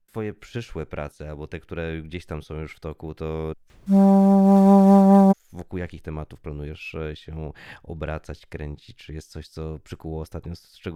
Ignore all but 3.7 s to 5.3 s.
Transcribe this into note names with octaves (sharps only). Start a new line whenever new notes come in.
G3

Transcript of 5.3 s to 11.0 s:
wokół jakich tematów planujesz e, się obracać, kręcić? Czy jest coś, co przykuło ostatnio